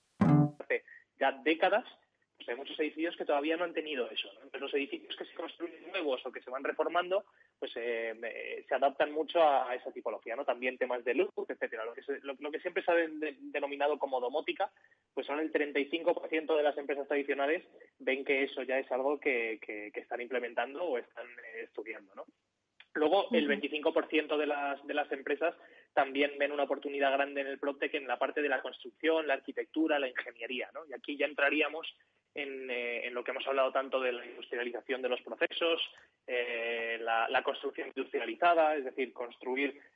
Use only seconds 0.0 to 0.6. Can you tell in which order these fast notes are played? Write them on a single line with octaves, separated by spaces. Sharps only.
G2 E2 D3